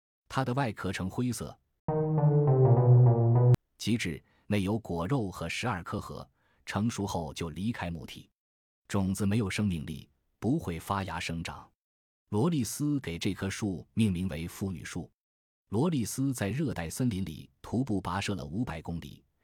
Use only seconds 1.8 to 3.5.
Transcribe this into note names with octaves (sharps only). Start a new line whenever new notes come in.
D#3
D3
C3
A#2
B2
A#2
B2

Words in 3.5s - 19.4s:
极致内有果肉和十二颗核，成熟后就离开母体。种子没有生命力，不会发芽生长。罗利斯给这棵树命名为妇女树。罗利斯在热带森林里徒步跋涉了五百公里。